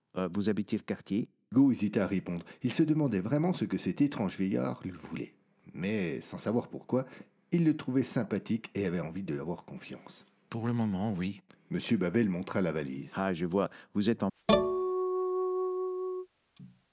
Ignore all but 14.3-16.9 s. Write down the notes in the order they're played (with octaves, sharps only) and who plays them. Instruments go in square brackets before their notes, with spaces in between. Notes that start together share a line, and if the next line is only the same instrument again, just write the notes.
[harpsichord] A3 D5 [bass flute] F#4